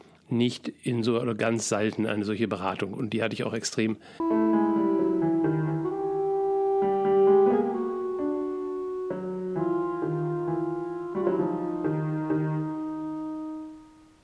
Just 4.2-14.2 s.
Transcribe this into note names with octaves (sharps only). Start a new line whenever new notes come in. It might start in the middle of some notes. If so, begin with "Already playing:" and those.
Already playing: E4
A3
G#3
G3
F#3
E3
D#3
E3
F#4
G4
G3
G3
G#3
B3
A#3 G#4
G4
F#4
D4
F#3
E3 F4
D#3
E3
G3 F#4
F4
F#3 E4
F3 D#4
D#3
D#3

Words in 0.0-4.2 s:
nicht in so oder ganz selten eine solche Beratung. Und die hatte ich auch extrem